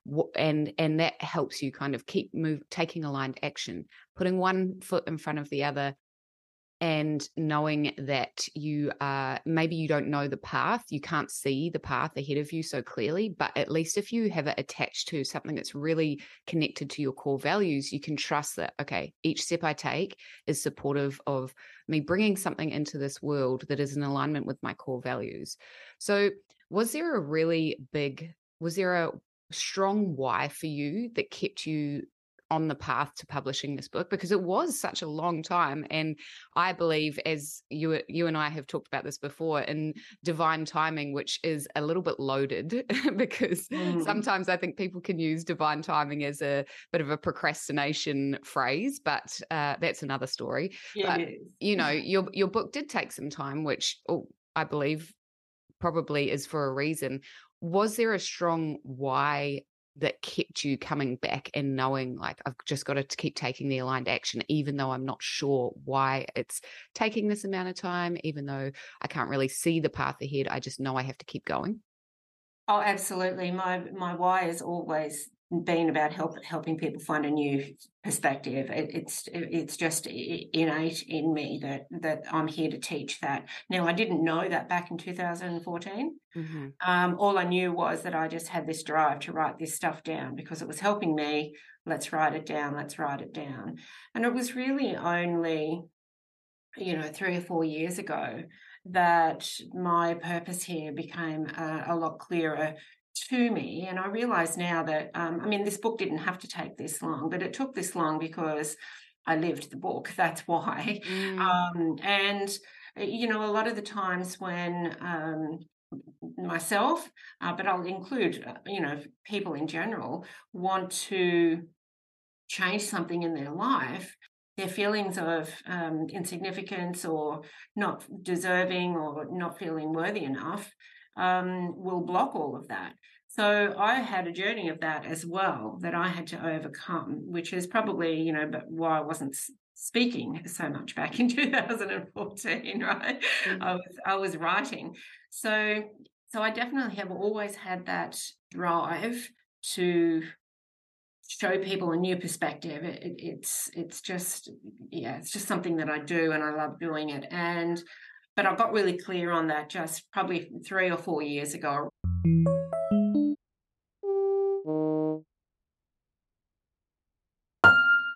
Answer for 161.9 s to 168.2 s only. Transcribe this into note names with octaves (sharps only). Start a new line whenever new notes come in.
F2
E3
C#5
E5
G#3
D4
G4
D#3
F6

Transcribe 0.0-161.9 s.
And, and that helps you kind of keep move, taking aligned action, putting one foot in front of the other and knowing that you are maybe you don't know the path, you can't see the path ahead of you so clearly, but at least if you have it attached to something that's really connected to your core values, you can trust that, okay, each step I take is supportive of me bringing something into this world that is in alignment with my core values. So, was there a really big, was there a strong why for you that kept you on the path to publishing this book because it was such a long time. And i believe as you you and i have talked about this before in divine timing which is a little bit loaded because mm. sometimes i think people can use divine timing as a bit of a procrastination phrase but uh, that's another story. Yeah, but you know your your book did take some time which oh, i believe probably is for a reason. Was there a strong why that kept you coming back and knowing like I've just got to keep taking the aligned action, even though I'm not sure why it's taking this amount of time, even though I can't really see the path ahead. I just know I have to keep going. Oh, absolutely. My my why is always been about help, helping people find a new perspective. It, it's it's just innate in me that that I'm here to teach that. Now, I didn't know that back in 2014. Mm-hmm. Um, all I knew was that I just had this drive to write this stuff down because it was helping me. Let's write it down. Let's write it down. And it was really only you know, three or four years ago that my purpose here became a, a lot clearer to me. And I realize now that, um, I mean, this book didn't have to take this long, but it took this long because I lived the book. That's why. Mm. Um, and, you know, a lot of the times when, um, myself, uh, but I'll include, uh, you know, people in general want to change something in their life, their feelings of um, insignificance or not deserving or not feeling worthy enough um, will block all of that. So I had a journey of that as well that I had to overcome, which is probably, you know, but why I wasn't speaking so much back in 2014, right? Mm-hmm. I was I was writing. So so I definitely have always had that drive to show people a new perspective. It, it, it's it's just yeah, it's just something that I do and I love doing it. And but I got really clear on that just probably three or four years ago.